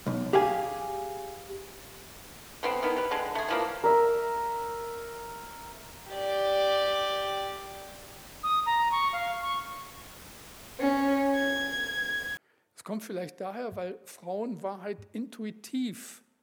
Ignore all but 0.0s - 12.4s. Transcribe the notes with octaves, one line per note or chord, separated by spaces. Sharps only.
B1
G4 G#4 F5 G#5
D3 B3 C4
D#3 B3 C4 E4
G4 B4
D3 G#3
A3 G#4
E3 F3 A#3
A#4 E5
G4 D5
D#6
A#5
C#6
F5
C#6
C#4
G#6